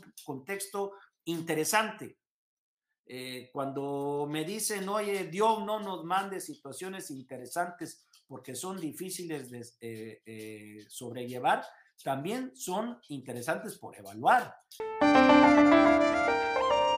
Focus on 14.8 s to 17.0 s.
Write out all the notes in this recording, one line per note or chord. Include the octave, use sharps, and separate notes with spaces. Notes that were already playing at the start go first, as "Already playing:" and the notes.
Already playing: A4
D4 G5
C4
D4
D4 F5
D4 E5
F5
E4 G5
E4 F5
D5
F5
A#4 G5
C5
C6
D5 A#5